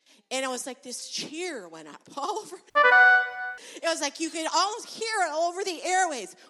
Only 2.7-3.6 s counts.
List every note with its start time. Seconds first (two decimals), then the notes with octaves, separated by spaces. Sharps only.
2.76 D5
2.84 B4
2.91 F#5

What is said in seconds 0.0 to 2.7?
And it was like this cheer went up all over.